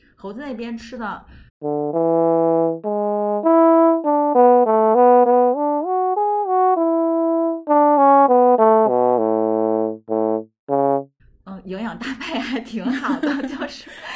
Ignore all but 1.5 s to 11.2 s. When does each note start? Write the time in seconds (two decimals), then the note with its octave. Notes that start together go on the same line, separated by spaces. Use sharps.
1.63 D3
1.93 E3
2.85 G#3
3.44 E4
4.05 D4
4.35 B3
4.66 A3
4.95 B3
5.26 B3
5.56 D4
5.85 F#4
6.16 G#4
6.47 F#4
6.77 E4
7.68 D4
7.97 C#4
8.28 B3
8.58 A3
8.89 B2
9.18 A2
10.09 A2
10.69 C#3